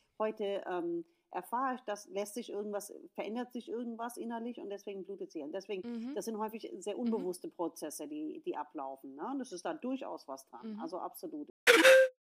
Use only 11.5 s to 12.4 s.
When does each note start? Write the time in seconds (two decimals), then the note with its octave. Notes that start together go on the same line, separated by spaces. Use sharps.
11.67 B4
11.73 A#4
11.78 E4
11.83 C5